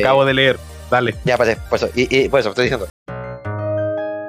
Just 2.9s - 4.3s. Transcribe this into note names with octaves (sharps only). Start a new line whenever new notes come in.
B1
C7
G#2
D#5
G6
G#5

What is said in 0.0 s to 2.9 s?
acabo de leer. Dale. Ya, pues, por eso, y, y por eso estoy diciendo.